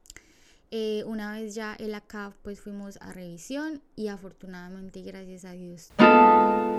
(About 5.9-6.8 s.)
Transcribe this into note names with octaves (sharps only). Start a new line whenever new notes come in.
G#3 B3 D#4 F4 A4